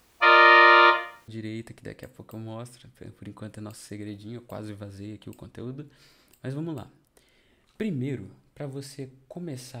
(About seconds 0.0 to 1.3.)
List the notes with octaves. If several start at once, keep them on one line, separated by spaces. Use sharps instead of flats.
F4 A#4 D5 D#5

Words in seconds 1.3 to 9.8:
direita que daqui a pouco eu mostro, por enquanto é nosso segredinho, eu quase vazei aqui o conteúdo, mas vamos lá. Primeiro, para você começar